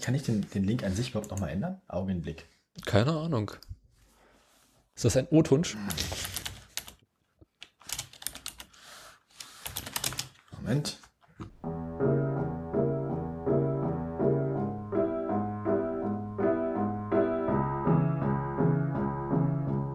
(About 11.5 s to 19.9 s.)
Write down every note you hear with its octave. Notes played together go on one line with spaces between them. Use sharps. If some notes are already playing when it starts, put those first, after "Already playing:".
E2
C#3 G3 A#3 E4
E2
C#3 G3 A#3 E4
E2
C#3 G3 A#3 E4
E2
C#3 G3 A#3 E4
G#2
G3 B3 E4
G#2
G3 B3 E4
G#2
G3 B3 E4
G#2
G3 B3 E4
C#2
C#3 E3
C#2
C#3 E3
C#2
C#3 E3
C#2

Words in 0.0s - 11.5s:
kann ich den, den Link an sich überhaupt nochmal ändern? Augenblick. Keine Ahnung. Ist das ein O-Tunsch? Moment.